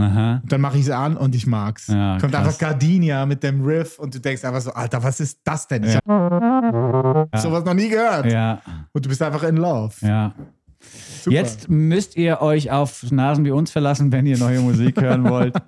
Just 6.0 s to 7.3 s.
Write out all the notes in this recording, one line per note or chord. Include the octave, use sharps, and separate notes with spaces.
G#3
F3
F3
A#3
C4
A#3
A#2
C3
A#2
C3
C3
D#3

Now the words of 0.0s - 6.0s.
Aha. Und dann mache ich es an und ich mag's. Ja, Kommt krass. einfach Gardenia mit dem Riff und du denkst einfach so, Alter, was ist das denn? Ich Ja.